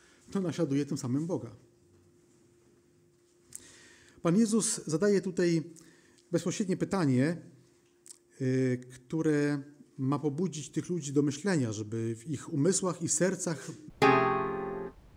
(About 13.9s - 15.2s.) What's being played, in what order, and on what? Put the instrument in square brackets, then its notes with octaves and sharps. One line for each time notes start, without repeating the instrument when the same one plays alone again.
[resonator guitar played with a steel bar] C3 F3 A3 C#4 G4 G#4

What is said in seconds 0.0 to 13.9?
to naśladuje tym samym Boga. Pan Jezus zadaje tutaj bezpośrednie pytanie, y, które ma pobudzić tych ludzi do myślenia, żeby w ich umysłach i sercach